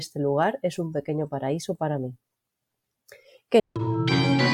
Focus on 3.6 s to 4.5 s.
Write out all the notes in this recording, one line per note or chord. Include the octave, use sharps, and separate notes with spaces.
A#2 E4 A4 A#5
C3 E3 E6
F#2 G5
A#3 C#4 D#4
B2 D#3 B4 C6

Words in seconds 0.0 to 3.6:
este lugar es un pequeño paraíso para mí. ¿Qué